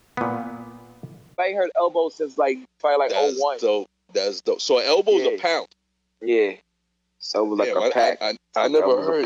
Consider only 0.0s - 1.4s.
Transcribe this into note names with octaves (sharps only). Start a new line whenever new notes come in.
A#2 B3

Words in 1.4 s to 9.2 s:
I ain't heard elbows since like probably like That's oh one. dope. That's dope. So an elbow's Yeah. a pound. Yeah. So it was like Damn, a I, pack. I, I, I never that was a heard.